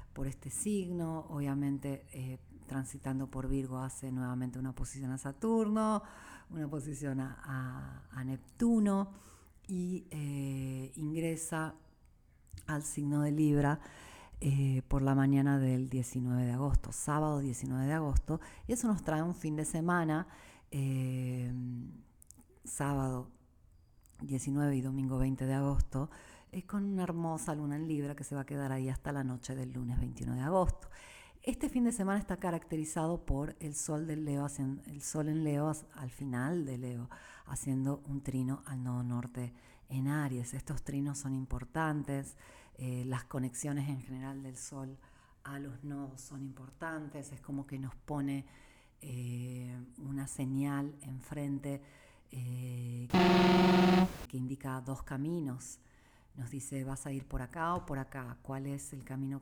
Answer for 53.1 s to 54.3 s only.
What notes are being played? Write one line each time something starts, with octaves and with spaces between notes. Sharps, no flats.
F#3 F4